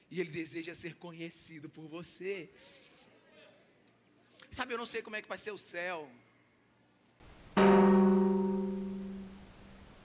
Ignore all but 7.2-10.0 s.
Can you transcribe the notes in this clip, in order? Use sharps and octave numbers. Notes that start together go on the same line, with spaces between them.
G3 F#4 G4 A#4 C5 D#5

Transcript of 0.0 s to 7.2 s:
e Ele deseja ser conhecido por você. Sabe, eu não sei como é que vai ser o céu,